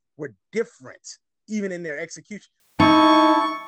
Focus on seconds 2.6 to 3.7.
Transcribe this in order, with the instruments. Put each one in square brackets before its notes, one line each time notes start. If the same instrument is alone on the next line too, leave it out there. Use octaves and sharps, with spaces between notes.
[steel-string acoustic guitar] D#4 [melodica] E4 A5 [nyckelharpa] C#6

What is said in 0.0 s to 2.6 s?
were different, even in their execution.